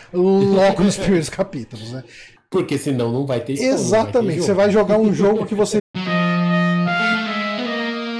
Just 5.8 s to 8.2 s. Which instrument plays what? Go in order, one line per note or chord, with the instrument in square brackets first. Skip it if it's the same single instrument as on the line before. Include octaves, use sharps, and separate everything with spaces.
[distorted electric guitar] F#3
[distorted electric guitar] F3 [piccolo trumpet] D#5
[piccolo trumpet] D#5
[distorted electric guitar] G#3 [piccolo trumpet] F5
[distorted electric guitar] A3
A3
[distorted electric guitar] G#3 [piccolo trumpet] E5
[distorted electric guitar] B3
[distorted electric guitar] A#3 [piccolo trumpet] D#5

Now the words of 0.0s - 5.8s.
logo nos primeiros capítulos, né? Porque senão não vai ter Exatamente, vai ter você vai jogar um jogo que você